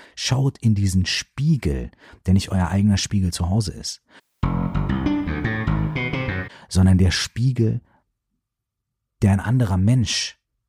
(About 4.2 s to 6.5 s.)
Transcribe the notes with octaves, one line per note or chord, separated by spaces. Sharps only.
F1
G1
C2
D4
D2
A2
G#1
B2
C3
F#2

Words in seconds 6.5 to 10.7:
sondern der Spiegel, der ein anderer Mensch